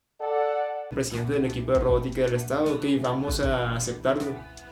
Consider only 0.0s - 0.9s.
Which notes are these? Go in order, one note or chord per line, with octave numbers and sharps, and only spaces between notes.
A4 D5 F#5